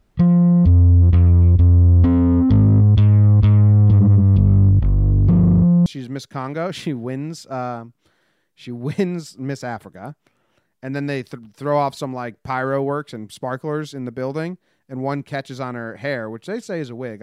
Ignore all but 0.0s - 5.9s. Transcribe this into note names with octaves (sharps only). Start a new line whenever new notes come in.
F3
F2
F2
F2
C4
G#2
G#2
G#2
G2
G1
G1
F3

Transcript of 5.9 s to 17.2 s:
She's Miss Congo. She wins. Um, she wins Miss Africa, and then they th- throw off some like pyro works and sparklers in the building, and one catches on her hair, which they say is a wig.